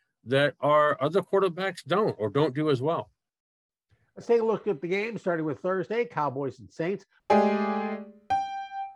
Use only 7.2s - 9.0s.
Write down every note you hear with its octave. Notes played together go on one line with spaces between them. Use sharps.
G#3 A3 G4 G#4 D5
G5